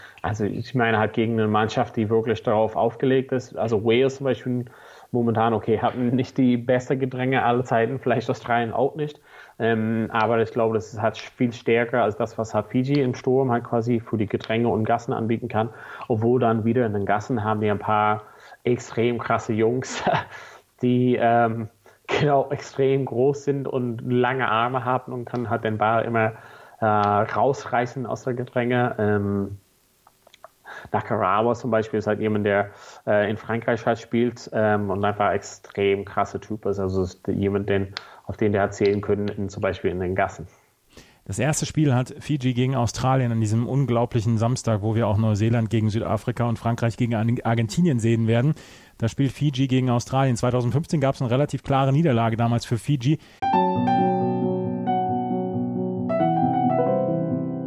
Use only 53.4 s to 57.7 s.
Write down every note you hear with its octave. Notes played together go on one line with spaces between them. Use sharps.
G5
F#3 A5
B2
G5
F#3
B2
F#3
B2
F#3 F#5
B2
F#3
B2
F#3
B2
E5
E3 F#5
G5
C3
F#5
C3
E5
B4
G3 C5
E3
C3